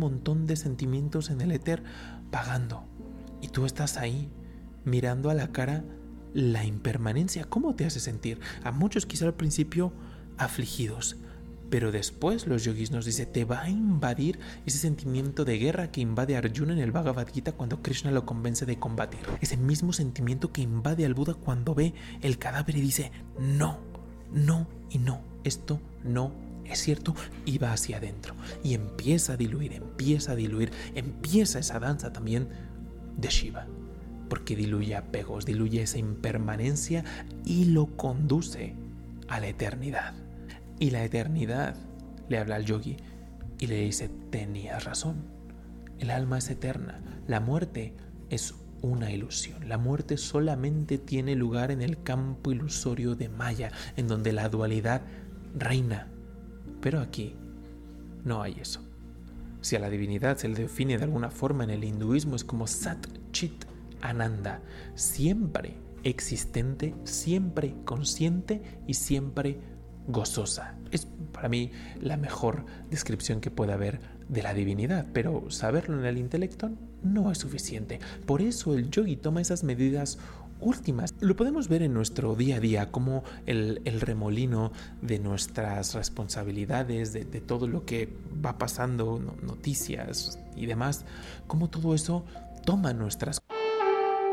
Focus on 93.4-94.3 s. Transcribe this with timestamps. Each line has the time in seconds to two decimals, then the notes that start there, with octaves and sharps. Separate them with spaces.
93.51 A4
93.81 G4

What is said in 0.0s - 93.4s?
montón de sentimientos en el éter pagando. Y tú estás ahí mirando a la cara la impermanencia. ¿Cómo te hace sentir? A muchos quizá al principio afligidos. Pero después los yogis nos dicen, te va a invadir ese sentimiento de guerra que invade a Arjuna en el Bhagavad Gita cuando Krishna lo convence de combatir. Ese mismo sentimiento que invade al Buda cuando ve el cadáver y dice, no, no y no esto no es cierto y va hacia adentro y empieza a diluir, empieza a diluir, empieza esa danza también de Shiva, porque diluye apegos, diluye esa impermanencia y lo conduce a la eternidad. Y la eternidad le habla al yogi y le dice, tenías razón, el alma es eterna, la muerte es una ilusión. La muerte solamente tiene lugar en el campo ilusorio de Maya, en donde la dualidad reina. Pero aquí no hay eso. Si a la divinidad se le define de alguna forma en el hinduismo es como Sat Chit Ananda, siempre existente, siempre consciente y siempre gozosa. Es para mí la mejor descripción que puede haber de la divinidad, pero saberlo en el intelecto no es suficiente. Por eso el yogi toma esas medidas últimas. Lo podemos ver en nuestro día a día, como el, remolino de nuestras responsabilidades, de, de, todo lo que va pasando, noticias y demás, como todo eso toma nuestras